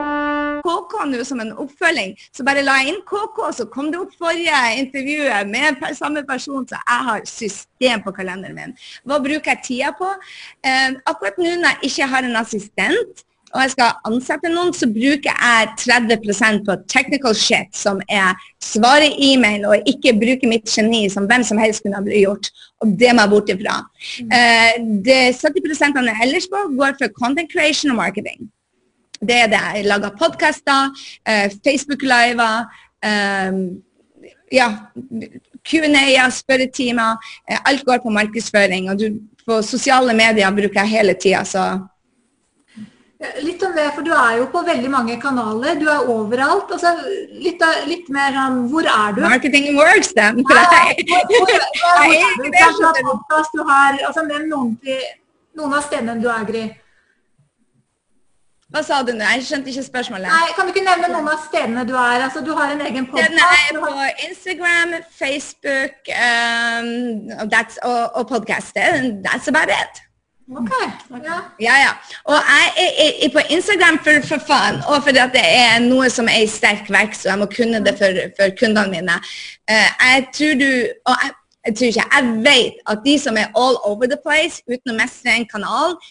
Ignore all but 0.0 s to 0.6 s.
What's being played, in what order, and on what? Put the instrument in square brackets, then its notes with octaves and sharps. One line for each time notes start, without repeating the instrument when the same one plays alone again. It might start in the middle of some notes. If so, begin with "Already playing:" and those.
Already playing: [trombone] D4